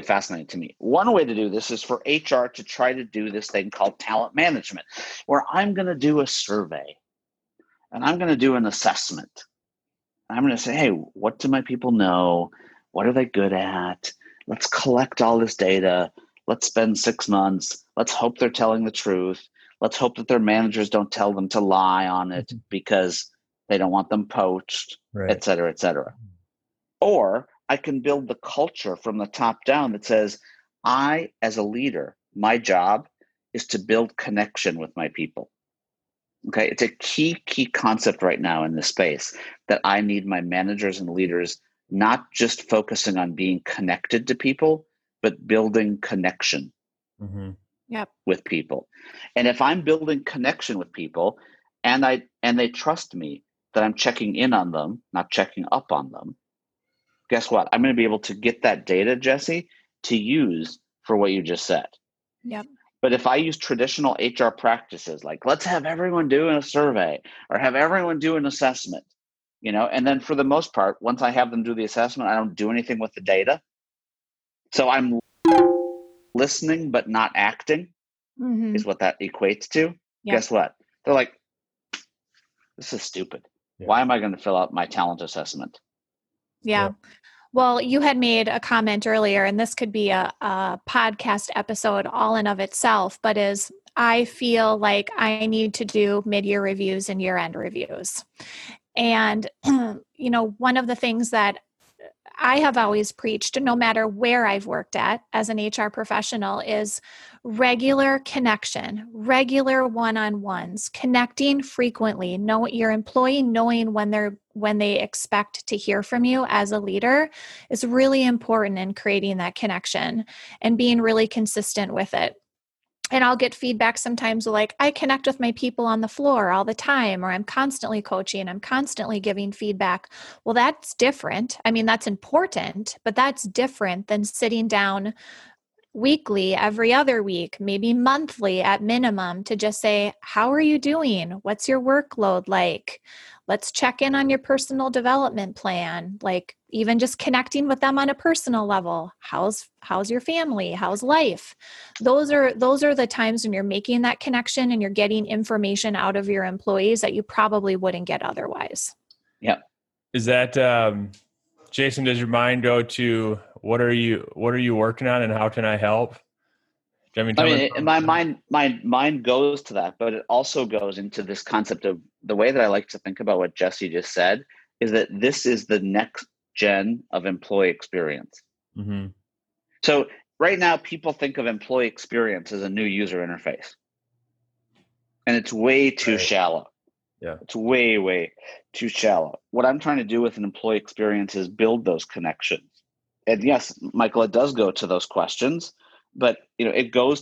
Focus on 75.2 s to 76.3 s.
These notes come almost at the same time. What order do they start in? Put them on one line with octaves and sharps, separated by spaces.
E4 G#5 C5 G5 F4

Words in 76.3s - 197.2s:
listening but not acting mm-hmm. is what that equates to. Yep. Guess what? They're like, this is stupid. Yeah. Why am I going to fill out my talent assessment? Yeah. yeah. Well, you had made a comment earlier, and this could be a, a podcast episode all in of itself, but is I feel like I need to do mid year reviews and year end reviews. And, you know, one of the things that I have always preached, no matter where I've worked at as an HR professional, is regular connection, regular one-on-ones, connecting frequently. Know your employee knowing when they're when they expect to hear from you as a leader is really important in creating that connection and being really consistent with it and I'll get feedback sometimes like, I connect with my people on the floor all the time, or I'm constantly coaching, I'm constantly giving feedback. Well, that's different. I mean, that's important, but that's different than sitting down weekly, every other week, maybe monthly at minimum to just say, How are you doing? What's your workload like? Let's check in on your personal development plan. Like, even just connecting with them on a personal level how's how's your family how's life those are those are the times when you're making that connection and you're getting information out of your employees that you probably wouldn't get otherwise yeah is that um, jason does your mind go to what are you what are you working on and how can i help I mean, I mean my mind, my mind goes to that, but it also goes into this concept of the way that I like to think about what Jesse just said is that this is the next gen of employee experience. Mm-hmm. So right now, people think of employee experience as a new user interface, and it's way too right. shallow. Yeah, it's way, way too shallow. What I'm trying to do with an employee experience is build those connections. And yes, Michael, it does go to those questions, but you know, it goes